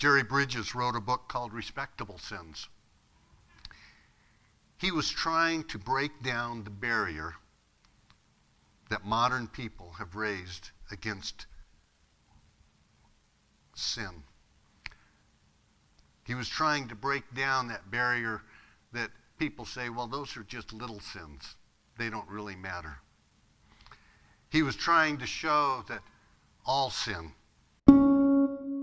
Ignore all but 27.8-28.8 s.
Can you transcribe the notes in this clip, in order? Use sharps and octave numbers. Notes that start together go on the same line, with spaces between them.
C#4